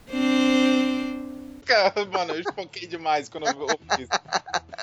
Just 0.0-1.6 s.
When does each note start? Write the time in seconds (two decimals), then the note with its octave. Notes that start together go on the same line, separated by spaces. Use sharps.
0.12 C4 D4 C5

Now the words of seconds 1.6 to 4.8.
mano, eu espoquei demais quando eu ouvi isso.